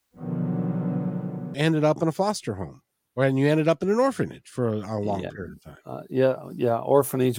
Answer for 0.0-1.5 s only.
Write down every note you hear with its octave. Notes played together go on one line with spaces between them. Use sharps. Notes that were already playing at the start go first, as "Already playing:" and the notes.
B2 D3 D#3 F3 F#3 B3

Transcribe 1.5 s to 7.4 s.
ended up in a foster home and you ended up in an orphanage for a, a long yeah. period of time. Uh, yeah, yeah. Orphanage